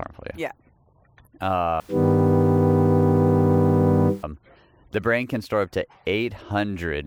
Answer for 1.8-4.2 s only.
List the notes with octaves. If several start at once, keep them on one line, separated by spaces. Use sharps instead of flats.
G2 D#3 G3 B3